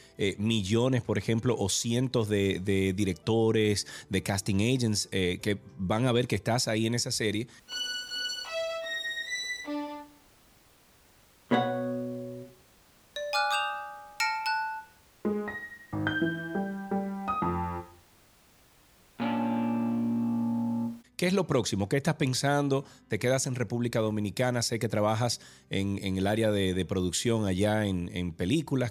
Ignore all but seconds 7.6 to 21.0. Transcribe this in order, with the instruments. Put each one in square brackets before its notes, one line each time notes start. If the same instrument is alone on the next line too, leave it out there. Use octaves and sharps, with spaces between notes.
[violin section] F#6
F#6
E5
A#6
B6
D4
[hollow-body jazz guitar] B2 B4 C#5 F#5
[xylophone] D5
G#5 D6 F6 F#6
D6 D#6 G6 E7 F7
A5 F6 A#6 C#7 D7 E7
A5 F#6
[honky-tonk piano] G#3
A#6
G#1
G6
E3
G3
G3
D#6
F2
[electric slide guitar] A#2 C#4 D4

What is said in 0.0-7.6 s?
eh, millones, por ejemplo, o cientos de, de directores, de casting agents eh, que van a ver que estás ahí en esa serie.